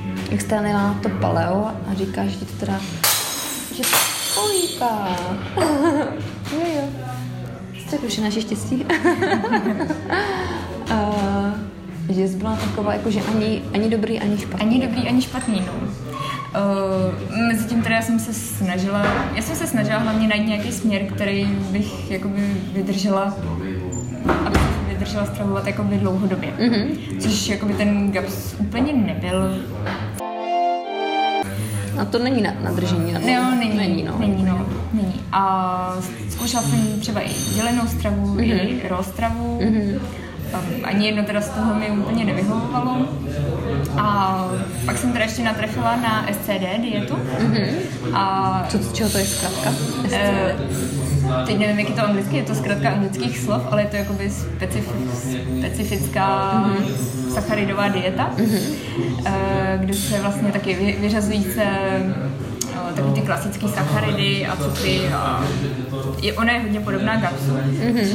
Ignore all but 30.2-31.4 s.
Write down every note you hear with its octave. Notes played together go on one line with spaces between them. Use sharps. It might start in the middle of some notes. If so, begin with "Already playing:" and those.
Already playing: A3 C4 F4
F5
A3 D#4 G4 G5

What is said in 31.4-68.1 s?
A to není na, na držení na No, není, není, no. Není, no. Není. A zkoušela jsem třeba i dělenou stravu, mm-hmm. i rozstravu. Mm-hmm ani jedno teda z toho mi úplně nevyhovovalo. A pak jsem teda ještě natrefila na SCD dietu. Mm-hmm. A Co, čeho to je zkrátka? E, teď nevím, jak je to anglicky, je to zkrátka anglických slov, ale je to jakoby specif, specifická mm-hmm. sacharidová dieta, mm-hmm. e, kde se vlastně taky vyřazují se takový ty klasické sacharidy a cukry. A je, ona je hodně podobná GAPSu, mm-hmm.